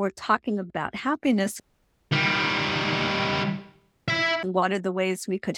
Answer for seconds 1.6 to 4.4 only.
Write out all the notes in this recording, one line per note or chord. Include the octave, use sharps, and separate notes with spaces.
D#3 G3
E5 B5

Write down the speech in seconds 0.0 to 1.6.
we're talking about happiness